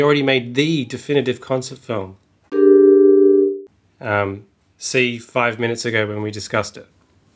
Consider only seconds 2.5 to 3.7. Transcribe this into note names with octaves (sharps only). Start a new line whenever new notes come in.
D4 G4 G#4 A#4